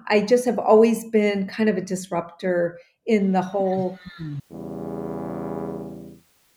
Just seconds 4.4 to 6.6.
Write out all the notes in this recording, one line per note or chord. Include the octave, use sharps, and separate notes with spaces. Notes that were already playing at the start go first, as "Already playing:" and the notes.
E2 C#3 G3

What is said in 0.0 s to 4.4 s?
I just have always been kind of a disruptor in the whole mm-hmm.